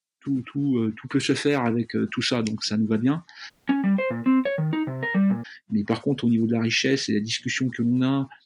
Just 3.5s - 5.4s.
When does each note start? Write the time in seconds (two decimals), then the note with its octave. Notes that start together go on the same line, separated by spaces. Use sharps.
3.69 C#4
3.84 G3
3.98 C5
4.10 A#2
4.26 C4
4.45 C#5
4.58 D#3
4.73 D#4
4.87 C3
5.03 A#4
5.14 G3
5.30 A#2